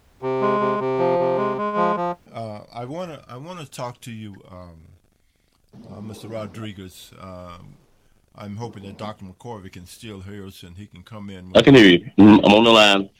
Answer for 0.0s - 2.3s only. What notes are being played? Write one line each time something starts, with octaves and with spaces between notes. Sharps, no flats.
C3
G#3
C3
C3
F3
C3
G#3
G#3
F3
F3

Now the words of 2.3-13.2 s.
Uh, I wanna I wanna talk to you, um, uh, Mr. Rodriguez. Um, I'm hoping that Dr. McCorvey can still hear us and he can come in. I can hear you. Mhm, I'm on the line.